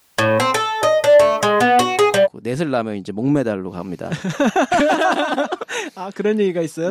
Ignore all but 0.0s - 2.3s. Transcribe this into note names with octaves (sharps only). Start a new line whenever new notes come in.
A2
C4
A4
D#5
D4
A3
G#3
B3
F#4
G#4
G3